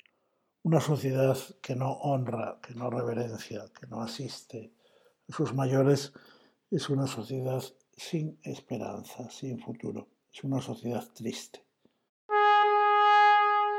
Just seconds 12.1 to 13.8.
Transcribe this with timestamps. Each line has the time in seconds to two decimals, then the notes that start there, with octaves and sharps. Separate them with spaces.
12.31 G#4
12.65 G#4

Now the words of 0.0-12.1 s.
Una sociedad que no honra, que no reverencia, que no asiste a sus mayores es una sociedad sin esperanza, sin futuro. Es una sociedad triste,